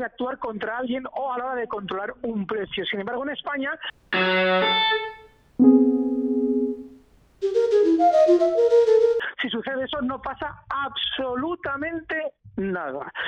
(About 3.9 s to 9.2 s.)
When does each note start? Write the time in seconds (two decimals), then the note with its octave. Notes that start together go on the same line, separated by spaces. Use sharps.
4.14 F#3
4.62 A4
5.59 B3 C4 G#4
7.42 G4
7.54 A#4
7.71 G#4
7.84 E4
7.99 F5
8.12 D#5
8.28 F4
8.40 E5
8.56 A#4
8.70 A#4
8.87 A4
9.00 A#4